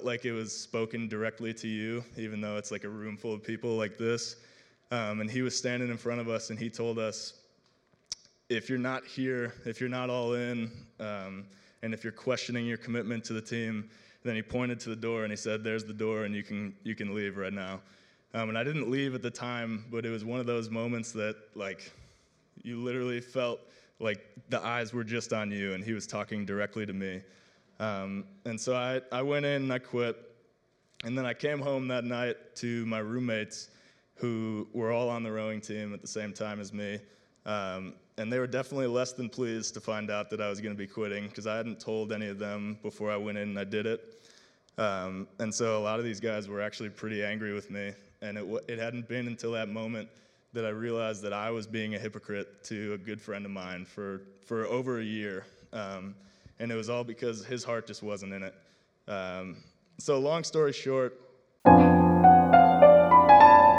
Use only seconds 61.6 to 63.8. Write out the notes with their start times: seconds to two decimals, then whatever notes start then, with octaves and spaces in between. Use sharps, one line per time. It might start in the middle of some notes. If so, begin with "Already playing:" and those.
61.65 F2 F3 B3 D4 G#5
62.24 F#5
62.53 F5
62.82 D5
63.11 B5
63.29 G#5
63.40 A5